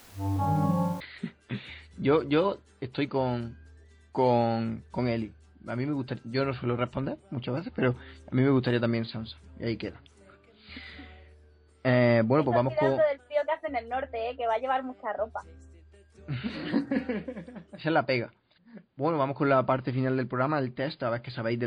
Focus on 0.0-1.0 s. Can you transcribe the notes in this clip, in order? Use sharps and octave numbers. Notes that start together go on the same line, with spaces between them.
G2
D#3 G3 C#4
F3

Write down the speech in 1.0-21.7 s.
Yo, yo estoy con, con, con Eli. A mí me gustaría, yo no suelo responder muchas veces, pero a mí me gustaría también Sansa. Y ahí queda. Eh, bueno, pues vamos con... del frío que hace en el norte, ¿eh? que va a llevar mucha ropa. Esa es la pega. Bueno, vamos con la parte final del programa, el test, a ver qué sabéis de